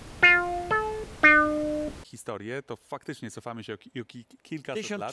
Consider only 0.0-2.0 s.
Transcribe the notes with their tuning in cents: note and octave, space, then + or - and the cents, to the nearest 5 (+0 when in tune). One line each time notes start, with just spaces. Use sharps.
F4 +15
A4 -30
D4 +45